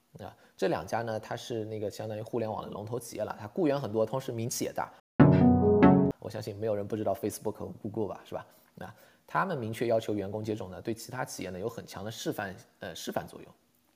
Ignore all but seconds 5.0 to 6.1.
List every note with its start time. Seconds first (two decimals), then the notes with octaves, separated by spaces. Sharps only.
5.20 F#2 B2 D3
5.41 B3
5.62 G#3
5.82 C#3 F#3 A3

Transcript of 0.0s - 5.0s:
啊，这两家呢，它是那个相当于互联网的龙头企业了，它雇员很多，同时名气也大。